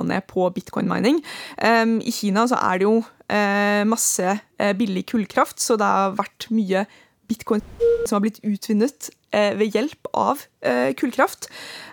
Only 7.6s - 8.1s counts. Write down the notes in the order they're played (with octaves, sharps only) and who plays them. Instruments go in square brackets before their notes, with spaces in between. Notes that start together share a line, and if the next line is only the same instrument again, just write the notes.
[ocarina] A#4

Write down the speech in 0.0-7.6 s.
ned på bitcoin-mining. Eh, I Kina så er det jo eh, masse eh, billig kullkraft, så det har vært mye bitcoin